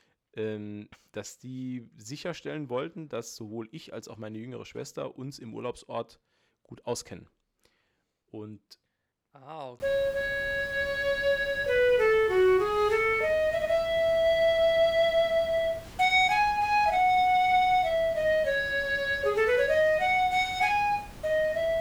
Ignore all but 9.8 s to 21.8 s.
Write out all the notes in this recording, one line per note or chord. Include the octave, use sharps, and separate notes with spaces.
C#5
C#5
B4
A4
F#4
G#4
A4
D#5
E5
D#5
E5
F#5
G#5
G#5
E5
F#5
E5
D#5
C#5
G#4
A4
B4
C#5
D#5
F#5
F#5
G#5
D#5
E5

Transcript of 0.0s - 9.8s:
ähm, dass die sicherstellen wollten, dass sowohl ich als auch meine jüngere Schwester uns im Urlaubsort gut auskennen. Und Ah, okay.